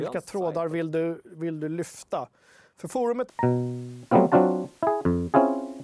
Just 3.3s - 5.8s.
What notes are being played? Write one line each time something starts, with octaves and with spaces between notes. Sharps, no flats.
B2 A#5
F#3 G3 A3 B3 C4 F4
F#3 C4 D4 F4 F#4 A5
E4 G#4
F2
C4 C#4 E4 F4 G#4